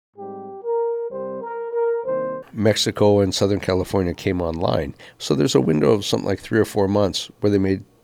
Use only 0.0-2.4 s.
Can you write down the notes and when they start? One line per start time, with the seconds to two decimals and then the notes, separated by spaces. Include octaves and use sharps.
0.17 G#2 G3 C4 G4
0.64 A#4
1.10 C2 C3 G3 C4 C5
1.41 A#4
1.72 A#4
2.03 C2 C3 D#3 G3 A#3 C5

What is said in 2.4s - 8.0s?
Mexico and Southern California came online. So there's a window of something like three or four months where they made